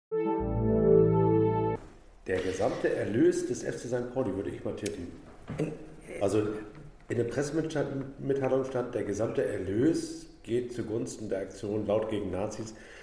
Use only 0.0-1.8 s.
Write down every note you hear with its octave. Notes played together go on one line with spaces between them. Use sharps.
E3 A4
G3
A1
A2
E3
G3
A1
A2
E3
G3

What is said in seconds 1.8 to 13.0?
Der gesamte Erlös des FC St. Pauli würde ich mal tippen. Also in der Pressemitteilung stand, der gesamte Erlös geht zugunsten der Aktion laut gegen Nazis.